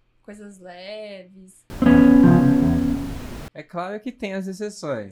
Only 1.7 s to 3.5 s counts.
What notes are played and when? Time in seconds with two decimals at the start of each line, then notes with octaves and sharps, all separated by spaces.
1.82 C4
1.86 E2 B3 C#4
2.23 C#3 F3
2.62 E2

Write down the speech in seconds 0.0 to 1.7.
coisas leves.